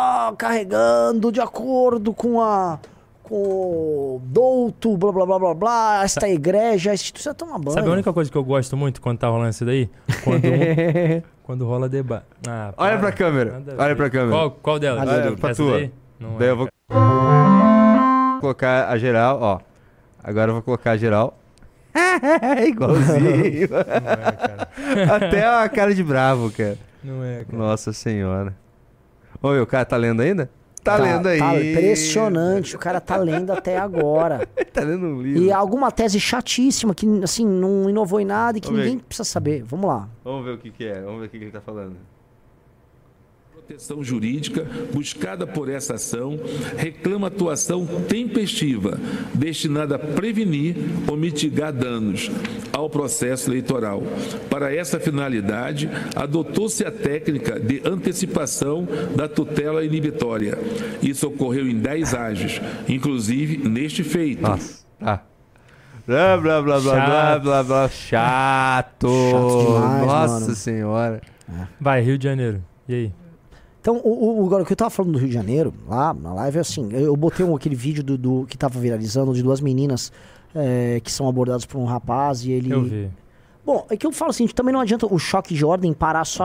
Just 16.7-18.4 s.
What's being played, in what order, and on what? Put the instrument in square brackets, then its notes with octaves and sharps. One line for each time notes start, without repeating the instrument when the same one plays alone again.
[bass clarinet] A2 [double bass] C4
[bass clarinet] C3
C3
D3
G3
A3
C4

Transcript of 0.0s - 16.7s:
ó, carregando de acordo com a. Com douto, blá blá blá blá blá, esta igreja, a instituição toma banho. Sabe a única coisa que eu gosto muito quando tá rolando isso daí? Quando, um- quando rola debate. Ah, Olha para. pra câmera. Olha ver. pra câmera. Qual, qual delas? Olha pra Essa tua. daí? Daí é, eu vou cara.